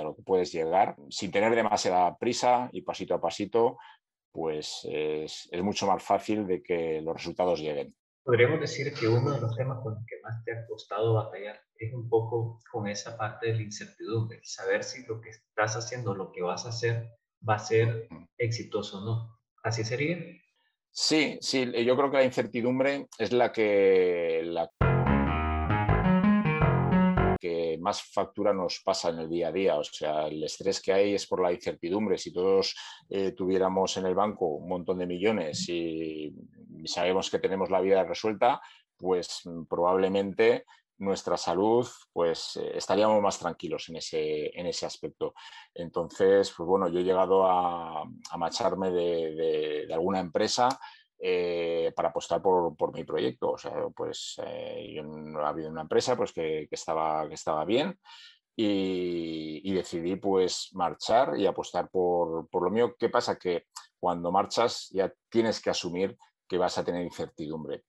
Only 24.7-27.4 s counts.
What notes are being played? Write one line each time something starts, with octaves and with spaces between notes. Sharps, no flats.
F1
C#2
D#2
G#2
G#1
F#3
G#3
D#3
F1
F#3
F#1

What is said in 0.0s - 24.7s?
lo que puedes llegar, sin tener demasiada prisa y pasito a pasito, pues es, es mucho más fácil de que los resultados lleguen. Podríamos decir que uno de los temas con los que más te ha costado batallar es un poco con esa parte de la incertidumbre, saber si lo que estás haciendo, lo que vas a hacer, va a ser exitoso o no. ¿Así sería? Sí, sí, yo creo que la incertidumbre es la que, la